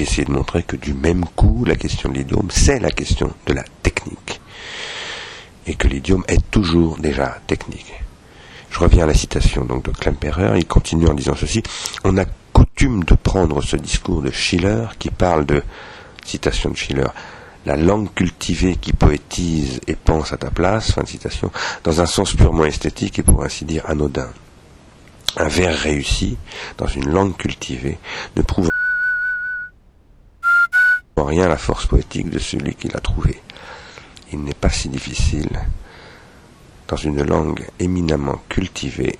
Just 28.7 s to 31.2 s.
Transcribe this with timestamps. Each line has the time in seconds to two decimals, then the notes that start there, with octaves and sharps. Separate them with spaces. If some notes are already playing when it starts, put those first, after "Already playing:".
Already playing: F#6
30.44 F6
30.73 F#6